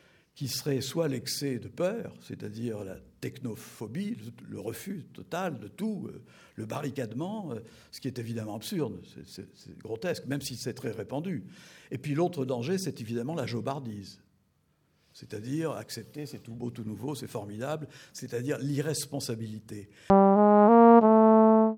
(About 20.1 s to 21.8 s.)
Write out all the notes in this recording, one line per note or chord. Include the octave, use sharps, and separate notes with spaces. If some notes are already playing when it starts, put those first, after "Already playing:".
Already playing: G3
G#3
A#3
A3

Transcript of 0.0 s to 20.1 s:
qui seraient soit l'excès de peur, c'est-à-dire la technophobie, le refus total de tout, euh, le barricadement, euh, ce qui est évidemment absurde, c'est grotesque, même si c'est très répandu. Et puis l'autre danger, c'est évidemment la jobardise c'est-à-dire accepter, c'est tout beau, tout nouveau, c'est formidable, c'est-à-dire l'irresponsabilité.